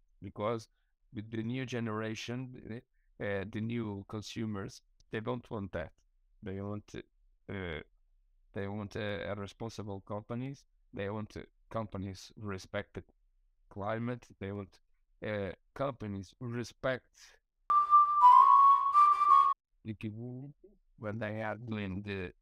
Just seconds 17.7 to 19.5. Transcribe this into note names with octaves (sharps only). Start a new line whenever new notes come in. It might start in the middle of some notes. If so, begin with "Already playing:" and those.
Already playing: D6
B5
C6
C#6
D6
D6
C#6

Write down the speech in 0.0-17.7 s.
because with the new generation, uh, the new consumers, they don't want that. They want uh, they want responsible companies. They want companies respect the climate. They want uh, companies respect